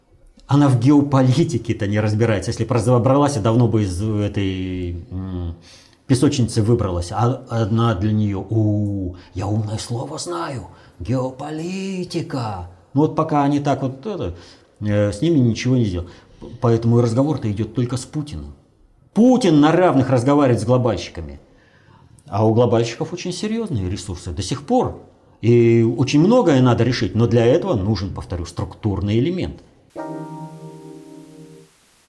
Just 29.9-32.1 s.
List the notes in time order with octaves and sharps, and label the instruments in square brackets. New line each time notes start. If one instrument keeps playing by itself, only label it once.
[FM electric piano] D#3 E3 C#4 D#4 G4 A#4